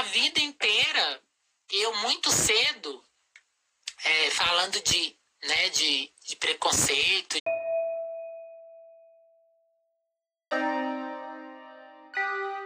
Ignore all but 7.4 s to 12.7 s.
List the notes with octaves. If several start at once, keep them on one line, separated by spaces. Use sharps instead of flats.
E5 D#7
C4 D#4 D5 A#5
G4 D#6 F#6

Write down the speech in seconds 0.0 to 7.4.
a vida inteira, eu muito cedo, é, falando de, né, de, de preconceito,